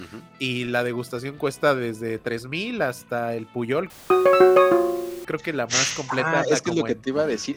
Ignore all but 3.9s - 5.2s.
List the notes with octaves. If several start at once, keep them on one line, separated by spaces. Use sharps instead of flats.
F#4 D#6
C#5
E6
F#4
C#5 D#6
F4